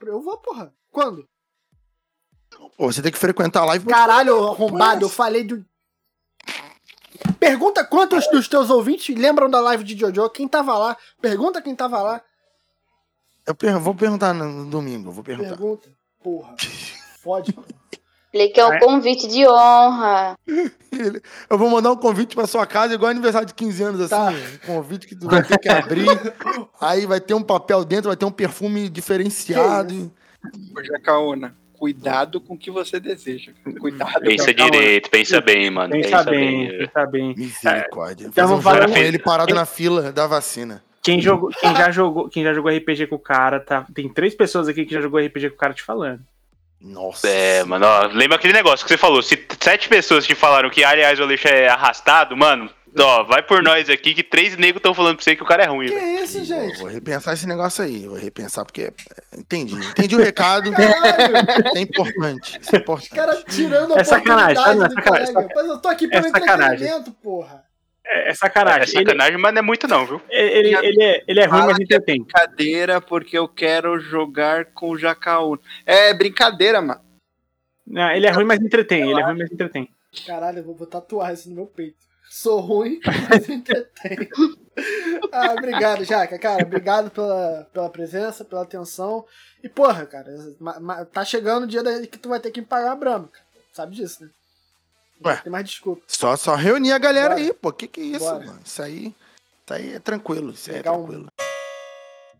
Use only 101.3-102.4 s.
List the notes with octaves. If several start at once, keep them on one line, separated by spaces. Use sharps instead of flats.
C#5 D#5 F5 B5 D6